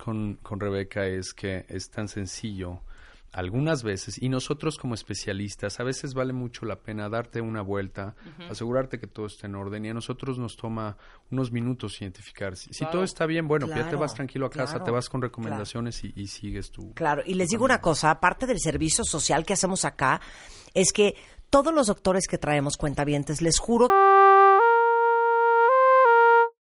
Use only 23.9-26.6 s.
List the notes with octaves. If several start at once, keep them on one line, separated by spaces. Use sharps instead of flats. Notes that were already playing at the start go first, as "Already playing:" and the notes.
Already playing: G4
A#4
C5
A#4